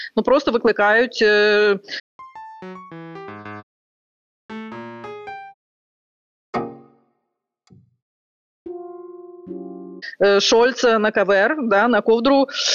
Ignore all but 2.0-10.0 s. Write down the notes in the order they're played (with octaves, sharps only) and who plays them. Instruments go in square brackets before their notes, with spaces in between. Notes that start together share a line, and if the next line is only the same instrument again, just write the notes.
[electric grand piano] C6
A5
F#3
C#6
E3
G4
G#2
G#2
[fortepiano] A3
A#2
G#4
G5
[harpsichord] A#2 C#3 A#3 D#4 G4 G#4
[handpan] F4 F#4
F#3 C#4 E4 F4 G4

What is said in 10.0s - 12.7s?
е, Шольца на кавер, да, на ковдру,